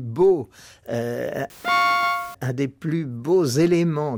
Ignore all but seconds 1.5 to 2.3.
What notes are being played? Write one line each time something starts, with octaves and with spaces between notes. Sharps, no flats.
F5 C#6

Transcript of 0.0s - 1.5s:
beaux, euh,